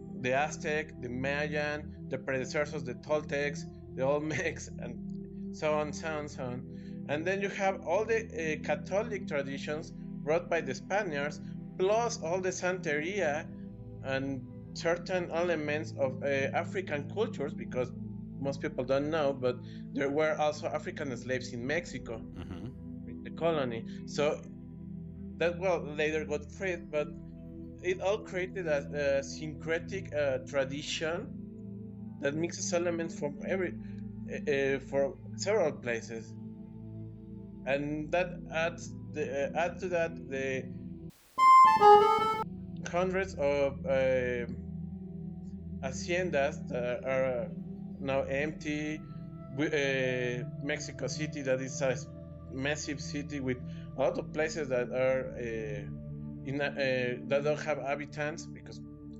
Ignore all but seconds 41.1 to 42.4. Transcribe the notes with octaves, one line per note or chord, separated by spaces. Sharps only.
C6
A5
G#4
A4
A4